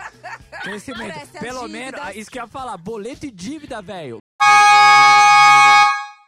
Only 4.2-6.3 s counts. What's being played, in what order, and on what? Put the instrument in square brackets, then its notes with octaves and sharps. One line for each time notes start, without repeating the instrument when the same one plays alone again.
[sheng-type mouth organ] G#5 C#6 D#6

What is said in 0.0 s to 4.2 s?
Crescimento. Cresce Pelo menos, ah, isso que eu ia falar, boleto e dívida, velho.